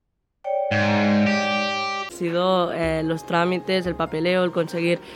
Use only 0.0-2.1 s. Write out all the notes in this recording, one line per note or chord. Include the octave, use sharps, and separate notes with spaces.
C#5 D5 G5
G#2
G4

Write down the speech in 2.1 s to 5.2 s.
sido eh, los trámites, el papeleo, el conseguir